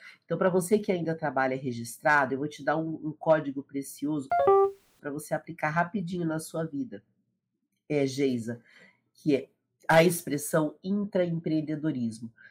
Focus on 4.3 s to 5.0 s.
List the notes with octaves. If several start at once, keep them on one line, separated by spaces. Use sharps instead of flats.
F5
C#5
G4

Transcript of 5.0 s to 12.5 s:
para você aplicar rapidinho na sua vida é, Geisa, que é a expressão intraempreendedorismo.